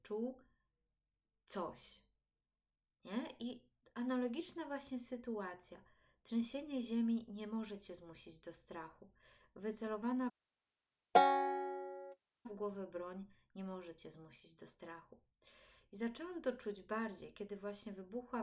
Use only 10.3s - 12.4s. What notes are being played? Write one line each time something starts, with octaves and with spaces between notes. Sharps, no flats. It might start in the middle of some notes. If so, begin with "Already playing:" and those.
C#4 F#4 G5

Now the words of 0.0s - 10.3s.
czuł coś. Nie? I analogiczna właśnie sytuacja. Trzęsienie ziemi nie może cię zmusić do strachu. Wycelowana